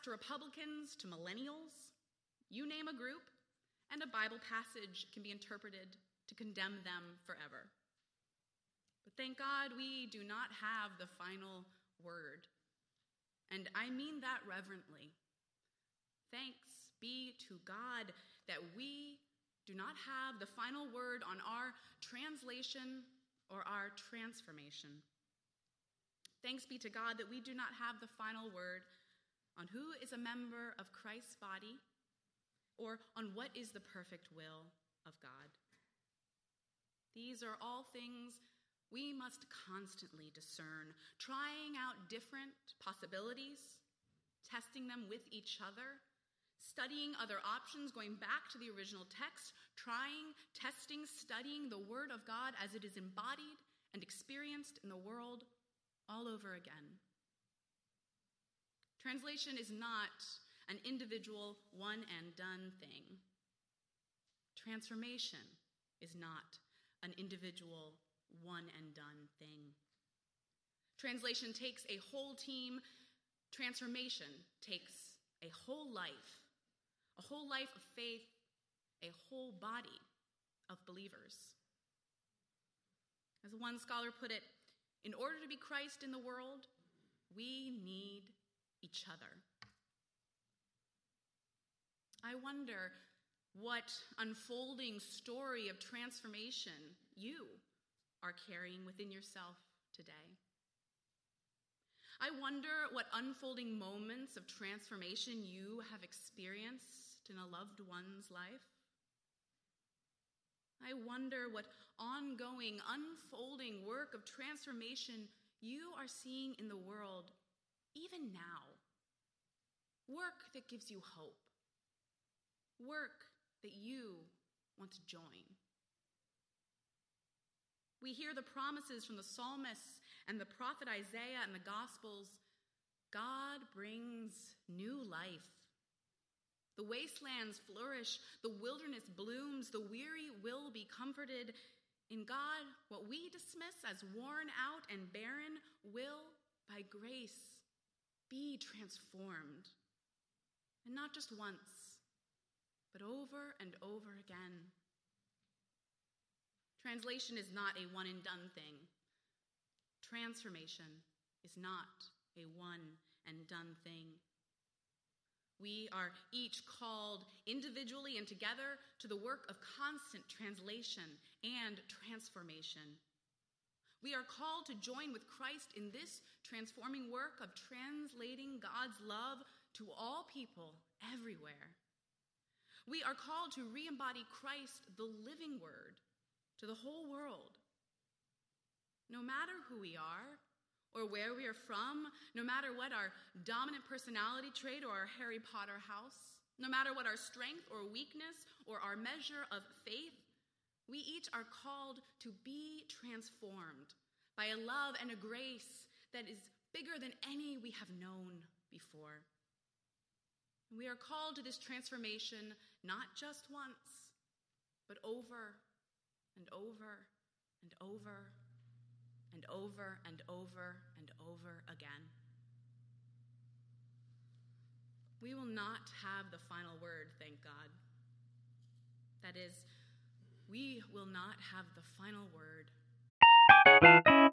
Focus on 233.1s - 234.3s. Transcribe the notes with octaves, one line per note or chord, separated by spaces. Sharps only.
A#5
G5 G#5 D6
D#4 G#4 C#5 F#5
E3 F4 B4 F5 A5
C#4 E4 D#5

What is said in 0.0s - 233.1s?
to Republicans to millennials, you name a group, and a Bible passage can be interpreted to condemn them forever. But thank God we do not have the final word. And I mean that reverently. Thanks be to God that we do not have the final word on our translation or our transformation. Thanks be to God that we do not have the final word on who is a member of Christ's body or on what is the perfect will of God. These are all things we must constantly discern, trying out different possibilities, testing them with each other, studying other options, going back to the original text, trying, testing, studying the Word of God as it is embodied and experienced in the world all over again. Translation is not an individual, one and done thing. Transformation is not an individual, one and done thing. Translation takes a whole team, transformation takes a whole life, a whole life of faith, a whole body of believers. As one scholar put it, in order to be Christ in the world, we need each other. I wonder what unfolding story of transformation you are carrying within yourself today. I wonder what unfolding moments of transformation you have experienced in a loved one's life. I wonder what ongoing, unfolding work of transformation you are seeing in the world, even now. Work that gives you hope. Work that you want to join. We hear the promises from the psalmists and the prophet Isaiah and the Gospels God brings new life. The wastelands flourish, the wilderness blooms, the weary will be comforted. In God, what we dismiss as worn out and barren will, by grace, be transformed. And not just once, but over and over again. Translation is not a one and done thing. Transformation is not a one and done thing. We are each called individually and together to the work of constant translation and transformation. We are called to join with Christ in this transforming work of translating God's love to all people everywhere. We are called to re embody Christ, the living word, to the whole world. No matter who we are, or where we are from, no matter what our dominant personality trait or our Harry Potter house, no matter what our strength or weakness or our measure of faith, we each are called to be transformed by a love and a grace that is bigger than any we have known before. We are called to this transformation not just once, but over and over and over and over and over and over again. We will not have the final word, thank God. That is, we will not have the final word.